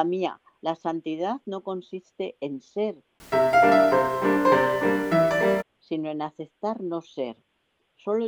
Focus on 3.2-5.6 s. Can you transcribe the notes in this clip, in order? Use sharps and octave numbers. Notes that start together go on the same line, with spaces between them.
C3 E5
F5
G3 A#3 D4
E5
C3 C5
G3 A#3 D4
C5
C3 D5
G3 A#3 D4
E3 E5
D5
G3 A#3